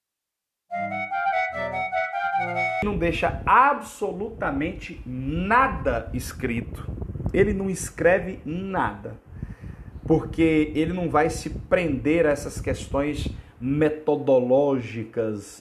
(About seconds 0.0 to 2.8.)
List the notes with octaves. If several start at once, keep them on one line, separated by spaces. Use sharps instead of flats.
G#2 E3 G3 D#5 F5
E5 F#5
F5 G5
G5
E5 F#5
E2 B2 F#3 D5 E5
E5 F#5
E5 F#5
F5 G5
A#2 F3 G5
F#5
F5
E5 F#5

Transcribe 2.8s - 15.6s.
não deixa absolutamente nada escrito. Ele não escreve nada. Porque ele não vai se prender a essas questões metodológicas